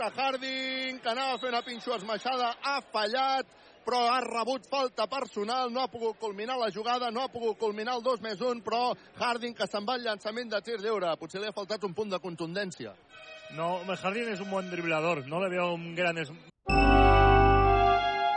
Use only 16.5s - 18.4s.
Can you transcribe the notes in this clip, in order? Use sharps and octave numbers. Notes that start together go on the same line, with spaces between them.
G1 C#4 E4 G4 F#5 E7
F5 G#5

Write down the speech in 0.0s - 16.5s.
a Harding, que anava fer una pinxo esmaixada, ha fallat, però ha rebut falta personal, no ha pogut culminar la jugada, no ha pogut culminar el 2 més 1, però Harding que se'n va al llançament de tir lliure. Potser li ha faltat un punt de contundència. No, Jardín es un buen driblador, no le veo un gran es-